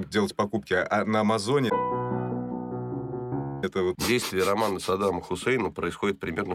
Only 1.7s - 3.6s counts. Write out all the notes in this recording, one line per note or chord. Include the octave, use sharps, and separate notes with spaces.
B1 B4 B5
B2
B1
B3
B1
B2
C#2
B2
C#2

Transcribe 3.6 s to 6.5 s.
это вот Действие романа Саддама Хусейна происходит примерно